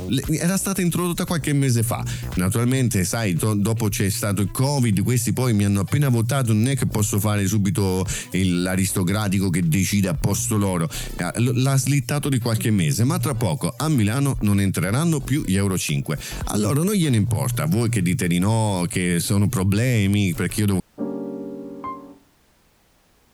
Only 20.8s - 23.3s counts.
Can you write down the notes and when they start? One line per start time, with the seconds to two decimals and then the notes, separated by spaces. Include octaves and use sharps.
20.98 D3 G3 A#3 C#4
21.84 C6